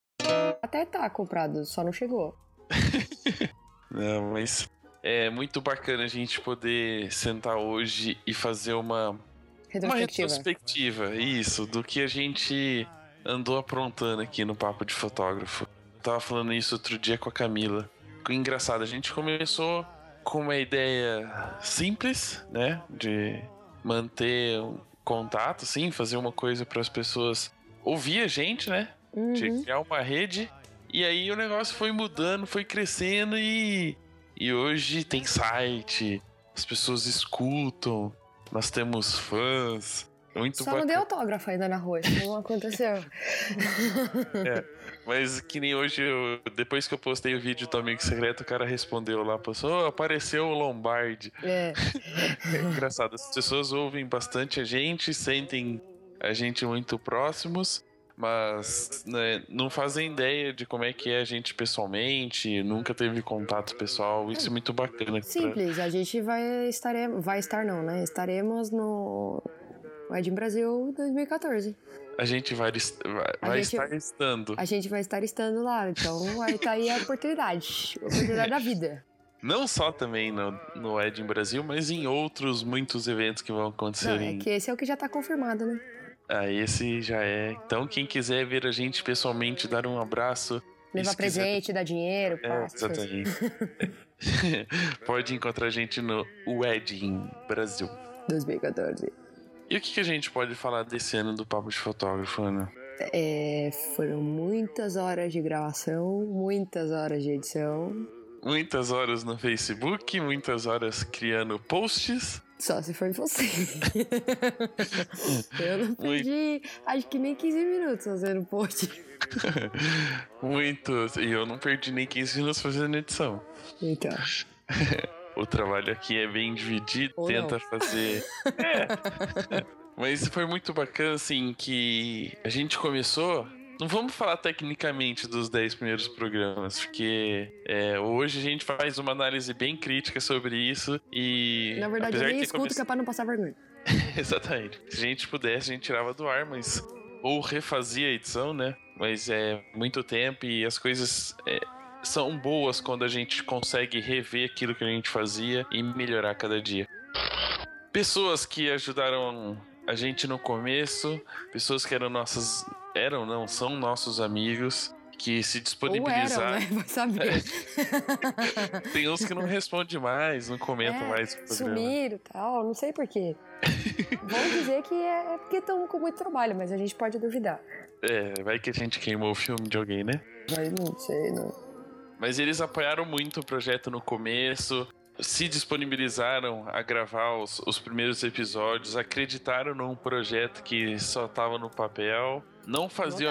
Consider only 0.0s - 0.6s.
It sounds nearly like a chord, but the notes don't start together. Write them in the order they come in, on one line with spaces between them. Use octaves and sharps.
D4 D#4 E3